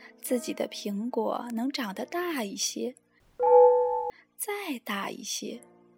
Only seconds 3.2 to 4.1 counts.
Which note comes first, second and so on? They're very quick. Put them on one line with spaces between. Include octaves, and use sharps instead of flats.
B4 G#5 A5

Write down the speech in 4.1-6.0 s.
再大一些，